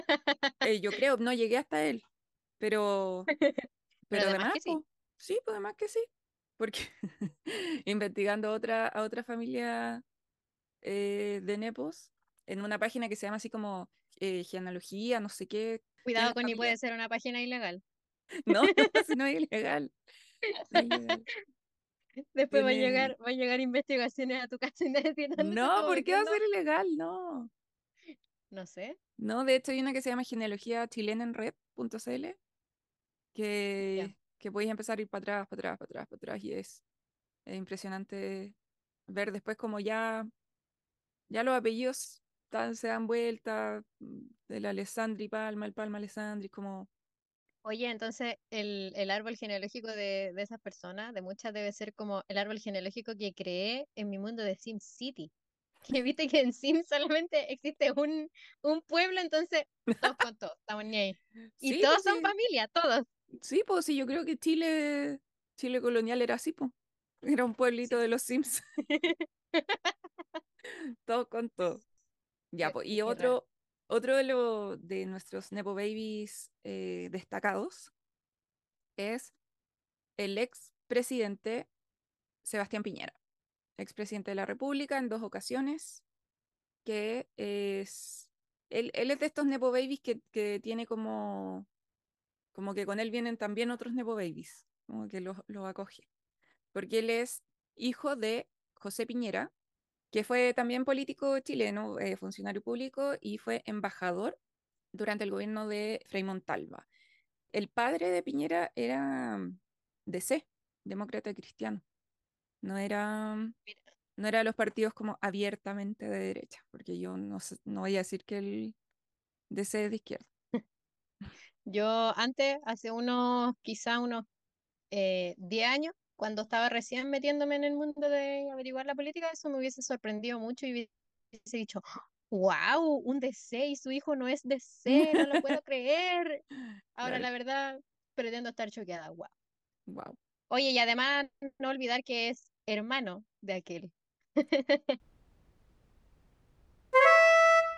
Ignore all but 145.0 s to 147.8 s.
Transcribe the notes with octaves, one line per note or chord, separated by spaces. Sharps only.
C5
C#5
E5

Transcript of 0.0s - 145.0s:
Eh, yo creo, no llegué hasta él, pero, pero pero además que pues, sí. sí, pues además que sí, porque investigando otra, a otra familia eh, de nepos en una página que se llama así como eh, genealogía, no sé qué, Cuidado con ni puede ser una página ilegal. No, no, si no es ilegal, no es ilegal. Después va a llegar, va a llegar investigaciones a tu casa y No, ¿por qué va a ser ilegal? No. No sé. No, de hecho hay una que se llama genealogía chilena en red.cl que, que podéis empezar a ir para atrás, para atrás, para atrás, para atrás y es, es impresionante ver después como ya, ya los apellidos se dan vuelta, mm, del Alessandri Palma, el Palma Alessandri, como Oye, entonces el, el árbol genealógico de, de esas personas, de muchas, debe ser como el árbol genealógico que creé en mi mundo de Sim City. Que viste que en Sim solamente existe un, un pueblo, entonces todos con todos, estamos ni ahí. Y Sí, todos pues son sí, familia, todos. sí, pues sí, yo creo que Chile, Chile colonial era así, pues. Era un pueblito Sí. de los Sims, todo con todo. Ya, Qué, pues, y otro, otro de, lo, de nuestros Nepo Babies eh, destacados es el ex presidente Sebastián Piñera, ex presidente de la República en dos ocasiones, que es, él, él es de estos Nepo Babies que, que tiene como, como que con él vienen también otros Nepo Babies, como que los, los acoge. porque él es hijo de José Piñera, que fue también político chileno, eh, funcionario público y fue embajador durante el gobierno de Frei Montalva. El padre de Piñera era mm, DC, demócrata cristiano, no era, mm, no era los partidos como abiertamente de derecha, porque yo no, no voy a decir que el DC es de izquierda. Yo antes, hace unos, quizá unos eh, 10 años, cuando estaba recién metiéndome en el mundo de averiguar la política, eso me hubiese sorprendido mucho y hubiese dicho, wow, un DC y su hijo no es DC, no lo puedo creer. Ahora Claro, la verdad, pretendo estar choqueada, wow. wow, Oye, y además no olvidar que es hermano de aquel.